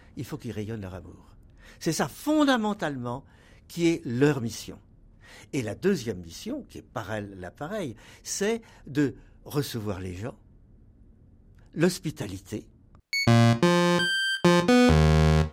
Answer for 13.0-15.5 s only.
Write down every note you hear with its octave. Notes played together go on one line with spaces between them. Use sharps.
C#7
A#2
F3
G6
F3
B3
D#2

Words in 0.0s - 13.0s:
il faut qu'ils rayonnent leur amour. C'est ça fondamentalement qui est leur mission. Et la deuxième mission, qui est pareil, la pareille, c'est de recevoir les gens, l'hospitalité,